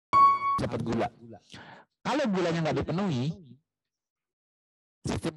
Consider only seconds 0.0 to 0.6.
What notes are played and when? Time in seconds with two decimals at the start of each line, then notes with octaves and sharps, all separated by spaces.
0.13 C#6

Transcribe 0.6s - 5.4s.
dapat gula. Kalau gulanya nggak dipenuhi, sistem